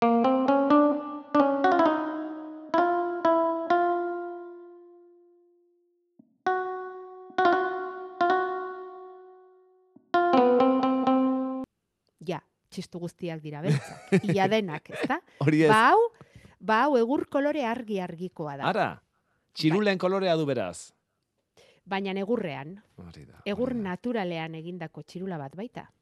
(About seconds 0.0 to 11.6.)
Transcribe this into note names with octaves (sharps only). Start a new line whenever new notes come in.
A#3
C4
C#4
D4
D4
C#4
F#4
F4
E4
D#4
E4
F4
E4
F4
F#4
F#4
F4
F#4
F4
F#4
F4
C4
B3
C4
C4
C4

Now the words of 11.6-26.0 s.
Ja, txistu guztiak dira beltzak. Ia denak, ezta? Hori ez. Ba hau, ba hau egur kolore argi argikoa da. Ara, txirulen kolorea du beraz. Baina egurrean, Hori da. egur naturalean egindako txirula bat baita.